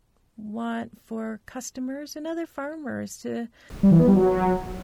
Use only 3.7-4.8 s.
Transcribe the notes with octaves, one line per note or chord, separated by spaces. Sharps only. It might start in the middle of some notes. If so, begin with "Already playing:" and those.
G3
E3
B3
G3
F#3